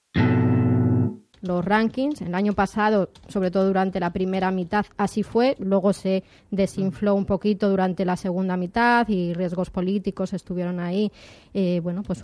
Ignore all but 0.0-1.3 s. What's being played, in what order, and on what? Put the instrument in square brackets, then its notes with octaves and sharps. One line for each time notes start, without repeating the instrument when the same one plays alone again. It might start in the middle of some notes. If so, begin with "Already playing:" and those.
[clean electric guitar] F2 G#2 B2 A4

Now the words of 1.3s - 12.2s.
los rankings. El año pasado, sobre todo durante la primera mitad, así fue. Luego se desinfló un poquito durante la segunda mitad y riesgos políticos estuvieron ahí, bueno, pues